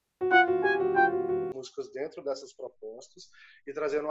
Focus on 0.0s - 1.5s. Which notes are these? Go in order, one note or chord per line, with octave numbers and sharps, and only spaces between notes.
F#4
F4 F#5
F#4
G4 G#5
F#4
F4 G5
F#4
F#4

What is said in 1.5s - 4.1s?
músicas dentro dessas propostas e trazendo